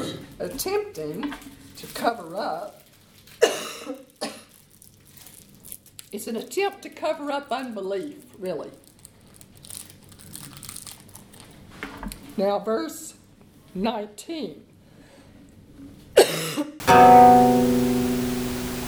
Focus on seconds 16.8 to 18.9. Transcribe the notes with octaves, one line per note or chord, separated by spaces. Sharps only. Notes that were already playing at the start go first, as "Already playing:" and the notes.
C3 F#3 B3